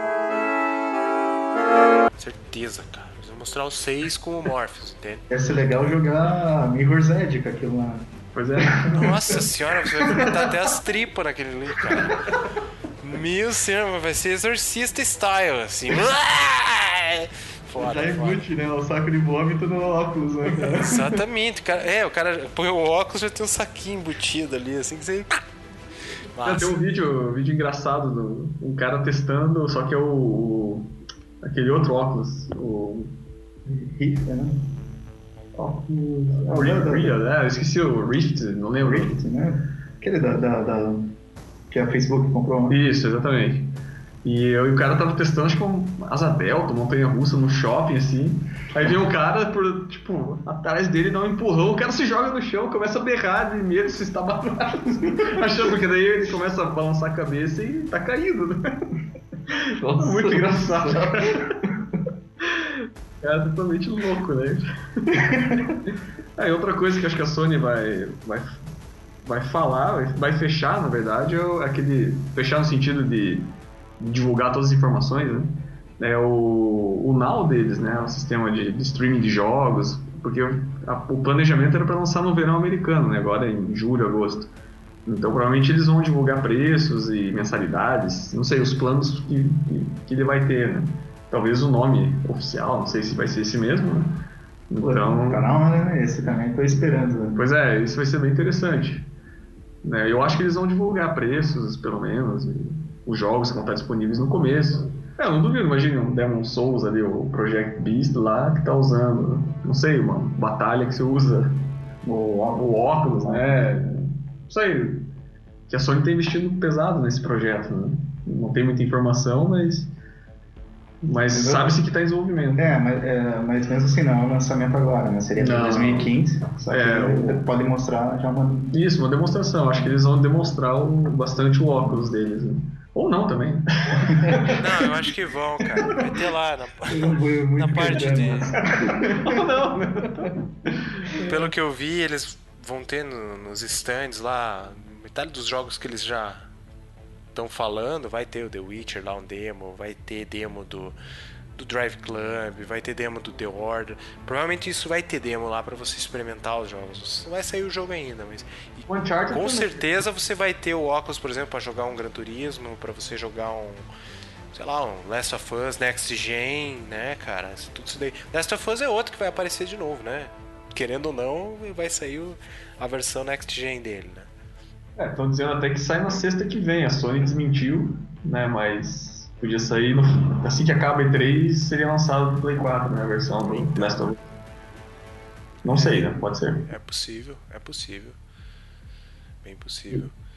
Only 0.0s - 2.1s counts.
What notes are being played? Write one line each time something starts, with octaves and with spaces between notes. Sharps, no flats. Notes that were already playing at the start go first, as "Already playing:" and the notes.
Already playing: A3 E4 G#4
C#4 E4 A4 E5
C#4 E4 G4
A#3 C#4 F4 A4 F5
D5
A4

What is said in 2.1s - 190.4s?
Certeza, cara mostrar os seis com o Morpheus, entende? Ia ser legal jogar Mirror's Edge com aquilo lá. Pois é. Nossa senhora, você vai botar até as tripas naquele ali, cara. Meu senhor, vai ser exorcista style, assim. Foda, Já embute, né? O saco de vômito no óculos, né, cara? Exatamente, cara. É, o cara põe o óculos já tem um saquinho embutido ali, assim que você. Massa. Tem um vídeo, um vídeo engraçado do um cara testando, só que é o, o aquele outro óculos, o Rift, né? O Real, né? Eu esqueci o Rift, não lembro. Rift, né? Aquele da, da, da, que a Facebook comprou. Isso, exatamente. E eu e o cara tava testando, acho que um asa delta, montanha russa no shopping, assim. Aí vem um cara, por, tipo, atrás dele, dá um empurrão, o cara se joga no chão, começa a berrar de medo, se está achando que daí ele começa a balançar a cabeça e tá caindo, né? Nossa, Muito engraçado. É totalmente louco, né? Aí outra coisa que acho que a Sony vai, vai, vai falar, vai, vai fechar, na verdade, é aquele. Fechar no sentido de divulgar todas as informações, né? É o, o Now deles, né? O sistema de, de streaming de jogos, porque a, o planejamento era para lançar no verão americano, né? Agora em julho, agosto. Então provavelmente eles vão divulgar preços e mensalidades, não sei, os planos que, que, que ele vai ter, né? Talvez o nome oficial, não sei se vai ser esse mesmo, né? Então, canal, né? Esse também estou esperando. Né? Pois é, isso vai ser bem interessante. Né? Eu acho que eles vão divulgar preços, pelo menos, os jogos que vão estar disponíveis no começo. É, eu não duvido, imagine um Demon Souls ali, o Project Beast lá, que está usando, não sei, uma batalha que você usa o, o óculos, né? Não sei. Que a Sony tem investido pesado nesse projeto, né? Não tem muita informação, mas mas sabe-se que está em desenvolvimento. É mas, é, mas mesmo assim não é um lançamento agora, né? Seria para 2015. Só que é, pode mostrar já uma. Isso, uma demonstração. Acho que eles vão demonstrar o, bastante o óculos deles. Né? Ou não também. Não, eu acho que vão, cara. Vai ter lá na, na parte de. Ou não? Pelo que eu vi, eles vão ter no, nos stands lá metade dos jogos que eles já estão falando, vai ter o The Witcher lá um demo, vai ter demo do, do Drive Club, vai ter demo do The Order. Provavelmente isso vai ter demo lá para você experimentar os jogos. Não vai sair o jogo ainda, mas com certeza você vai ter o óculos, por exemplo, para jogar um Gran Turismo, para você jogar um sei lá, um Last of Us Next Gen, né, cara? Tudo isso daí. Last of Us é outro que vai aparecer de novo, né? Querendo ou não, vai sair a versão Next Gen dele, né? É, estão dizendo até que sai na sexta que vem. A Sony desmentiu, né? Mas podia sair no, assim que acaba E3 seria lançado no Play 4, né? A versão do Last of Não sei, né? Pode ser. É possível, é possível. Bem possível.